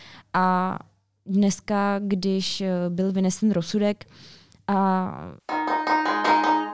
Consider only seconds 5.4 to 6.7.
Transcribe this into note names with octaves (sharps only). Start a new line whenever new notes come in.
D#3
D#4
D#4
G#3
G#3 D#4 G#4
D#4